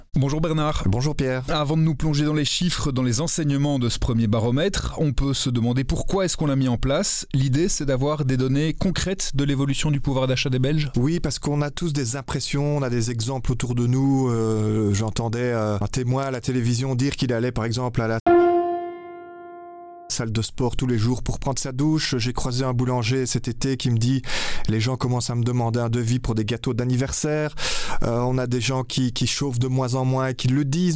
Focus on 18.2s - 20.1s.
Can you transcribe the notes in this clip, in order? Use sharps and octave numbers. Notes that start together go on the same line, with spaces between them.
F4